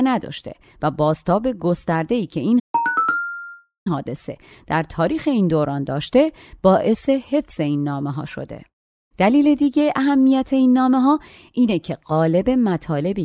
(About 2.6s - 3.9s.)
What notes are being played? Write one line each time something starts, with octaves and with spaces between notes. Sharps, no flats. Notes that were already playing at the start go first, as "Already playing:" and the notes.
A#5
F#6
E6
F6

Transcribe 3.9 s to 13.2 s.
حادثه در تاریخ این دوران داشته باعث حفظ این نامه ها شده. دلیل دیگه اهمیت این نامه ها اینه که قالب مطالبی